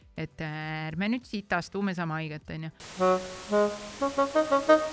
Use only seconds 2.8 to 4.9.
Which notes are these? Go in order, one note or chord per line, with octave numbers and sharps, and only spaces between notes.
F#3
G#3
C#4
C#4
D#4
C#4
D#4